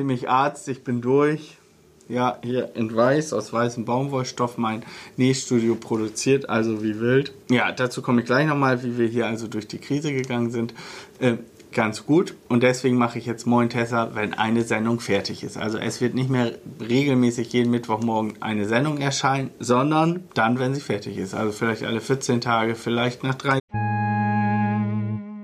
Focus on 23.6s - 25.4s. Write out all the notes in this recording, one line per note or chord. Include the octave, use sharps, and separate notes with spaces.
A2 G#3 G#5